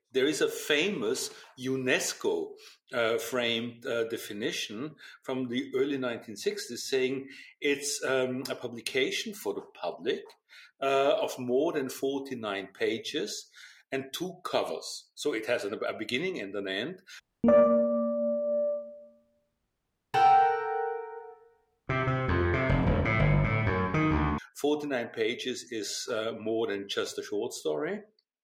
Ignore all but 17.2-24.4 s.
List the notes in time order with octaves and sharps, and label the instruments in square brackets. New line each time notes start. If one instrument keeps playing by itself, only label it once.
[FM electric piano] A#3 D5
[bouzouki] A4 A#4 F#5 G5
[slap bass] C3
C3
F2
C3
F1
E1
A2
G1
A2
F#2
D#3
D2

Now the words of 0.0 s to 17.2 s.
There is a famous UNESCO uh, framed uh, definition from the early 1960s saying it's um, a publication for the public uh, of more than 49 pages and two covers. So it has a beginning and an end.